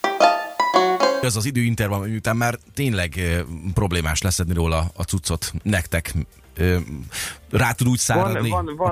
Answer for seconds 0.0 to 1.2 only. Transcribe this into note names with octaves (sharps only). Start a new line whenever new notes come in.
G4
D#5 F5 A5
B5
F#3 F#4
C#4 C5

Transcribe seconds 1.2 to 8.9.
az az időintervall, miután már tényleg problémás leszedni róla a cuccot nektek, rá tud úgy Van, száradni van, van,